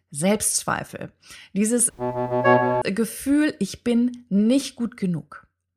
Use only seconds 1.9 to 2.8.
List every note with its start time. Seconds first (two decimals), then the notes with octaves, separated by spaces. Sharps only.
1.99 B2
2.14 B2
2.29 B2
2.44 B2 C#5
2.60 B2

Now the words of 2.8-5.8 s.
Gefühl, ich bin nicht gut genug.